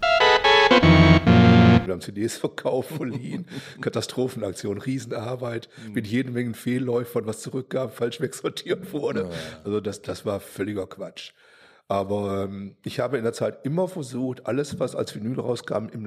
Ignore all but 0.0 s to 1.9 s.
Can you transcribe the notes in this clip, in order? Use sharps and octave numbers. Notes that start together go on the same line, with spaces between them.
E5 F5
G#4 A4 B4 D#5 F#5 B5
G#4 A4 C#5 G#5 B5
B3 C4 F4 B4 C5 C#6
F2 D#3 E3 C#6
F#2 A#2 F3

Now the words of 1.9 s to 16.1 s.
Wir haben CDs verkauft, verliehen, Katastrophenaktion, Riesenarbeit, mhm. mit jede Menge Fehlläufern, was zurückgab, falsch wegsortiert wurde. Ja. Also das, das war völliger Quatsch. Aber ähm, ich habe in der Zeit immer versucht, alles, was als Vinyl rauskam, im